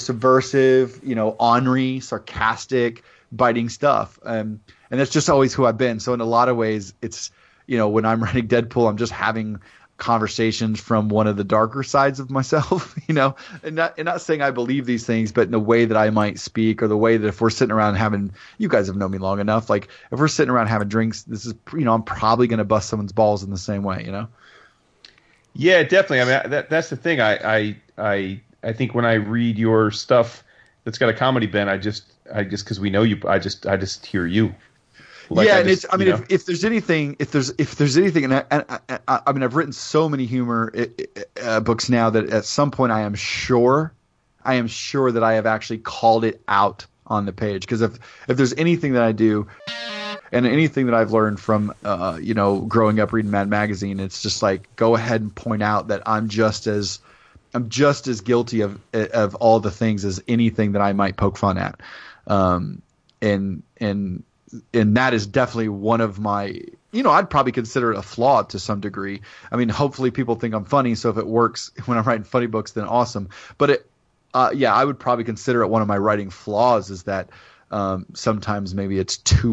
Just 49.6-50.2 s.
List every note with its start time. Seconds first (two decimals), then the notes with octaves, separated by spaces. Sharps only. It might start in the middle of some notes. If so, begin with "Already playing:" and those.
Already playing: D5
49.68 A#3
49.90 G#3